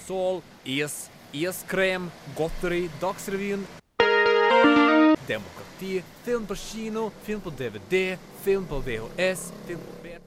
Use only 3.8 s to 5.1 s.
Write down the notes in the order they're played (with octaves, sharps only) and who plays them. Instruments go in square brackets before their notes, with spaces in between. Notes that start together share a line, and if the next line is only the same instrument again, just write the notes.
[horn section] G#3 G#4 [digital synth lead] A#4
[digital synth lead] A#4
[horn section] A#3 A#4 [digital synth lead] C5
[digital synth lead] D4
D4
D#4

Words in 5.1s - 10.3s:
demokrati, film på kino, film på DVD, film på VHS, film på Betamax